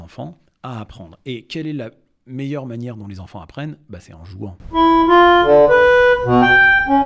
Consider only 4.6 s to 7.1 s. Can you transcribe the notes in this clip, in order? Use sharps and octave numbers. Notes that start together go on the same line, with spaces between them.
E4
F4
D3
B4
B2
G5
C#4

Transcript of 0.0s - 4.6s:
enfants à apprendre. Et quelle est la meilleure manière dont les enfants apprennent? Bah, C'est en jouant.